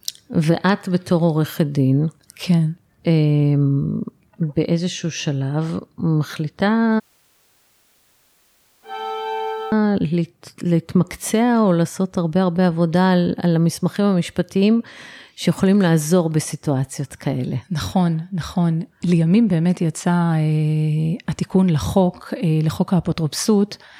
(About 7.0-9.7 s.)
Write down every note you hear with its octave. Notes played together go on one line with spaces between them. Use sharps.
A4 G5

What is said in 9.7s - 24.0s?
להת, להתמקצע או לעשות הרבה הרבה עבודה על, על המסמכים המשפטיים שיכולים לעזור בסיטואציות כאלה. נכון, נכון. לימים באמת יצא אה, התיקון לחוק, אה, לחוק האפוטרופסות,